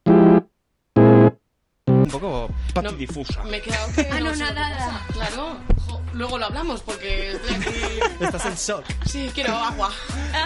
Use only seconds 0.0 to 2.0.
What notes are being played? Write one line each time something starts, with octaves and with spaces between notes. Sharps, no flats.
F3 G#3 E4 G4
A#2 G#3 C4 E4 G#4
C3 G3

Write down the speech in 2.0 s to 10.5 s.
un poco patidifusa. Me he quedado que. Ah, no, nada. Claro. Luego, luego lo hablamos porque estoy aquí. Estás en shock. Sí, quiero agua.